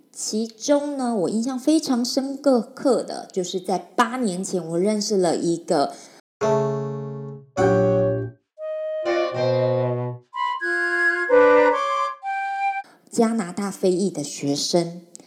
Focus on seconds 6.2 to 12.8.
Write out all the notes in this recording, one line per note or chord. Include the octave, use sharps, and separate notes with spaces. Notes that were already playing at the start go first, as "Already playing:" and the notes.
C#3 A3 G#4 E5 A5
A#1 F#3 G4 C#5 F#5 G5 G6
D#5
C4 F4 F#4 D5
B2 C4 C5
B5 C6
F4 F#6 G#6
D4 B4 C5 A#5
C#5 C6 D6
G5